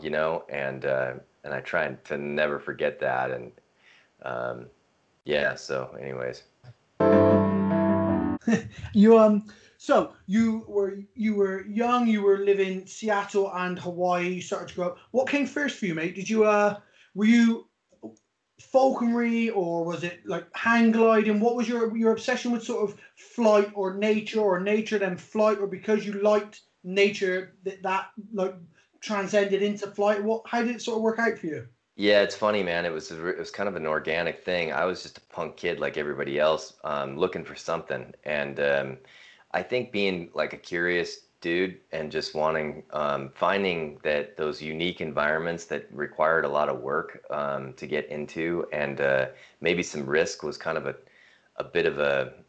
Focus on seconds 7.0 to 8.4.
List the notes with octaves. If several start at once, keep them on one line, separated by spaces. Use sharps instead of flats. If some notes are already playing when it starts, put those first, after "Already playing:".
Already playing: G2 E3 G3 D4 E4 A4 C5
G2 C5
G2
G3
E3 E4
G2
E2 D4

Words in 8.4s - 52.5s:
you um. So you were you were young. You were living Seattle and Hawaii. You started to grow up. What came first for you, mate? Did you uh were you falconry or was it like hang gliding? What was your your obsession with sort of flight or nature or nature then flight or because you liked nature that that like transcended into flight? What how did it sort of work out for you? Yeah, it's funny, man. It was it was kind of an organic thing. I was just a punk kid like everybody else, um, looking for something, and um, I think being like a curious dude and just wanting um, finding that those unique environments that required a lot of work um, to get into, and uh, maybe some risk was kind of a a bit of a,